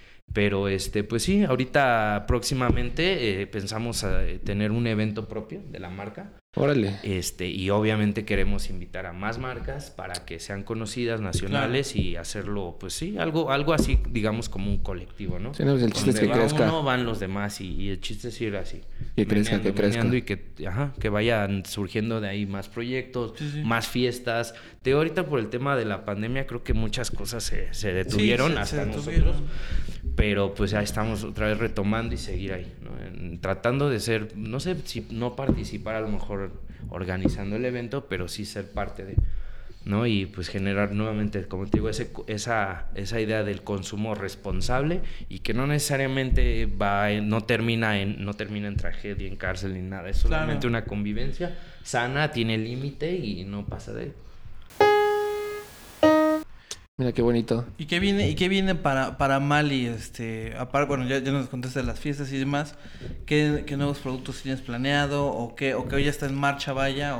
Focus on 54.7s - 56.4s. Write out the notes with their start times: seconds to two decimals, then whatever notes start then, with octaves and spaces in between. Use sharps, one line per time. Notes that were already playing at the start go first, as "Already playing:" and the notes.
54.80 G#4
56.03 D#4